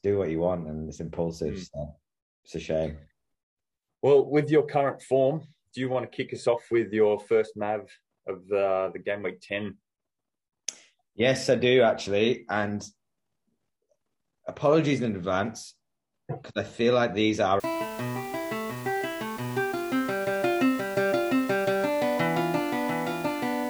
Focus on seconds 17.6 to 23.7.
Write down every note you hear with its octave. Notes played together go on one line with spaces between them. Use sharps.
E4
A3
B2
G4
E4
A3
B2
G4
E4
A3
B2
G4
F4
C4
G3
G3
F4
C4
G3
G3
F4
C4
G3
G3
D4
B3
E3
F4
D4
B3
E3
F4
D4
B3